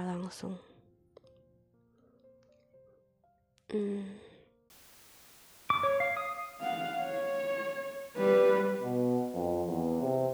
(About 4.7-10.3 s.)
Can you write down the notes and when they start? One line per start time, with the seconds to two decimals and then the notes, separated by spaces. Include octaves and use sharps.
5.70 D6
5.83 C#5
6.00 F5
6.17 D#6
6.61 F5 F#5
7.02 C#5
8.17 G3 B4
8.82 B2
9.34 F2
9.67 E2
10.01 C3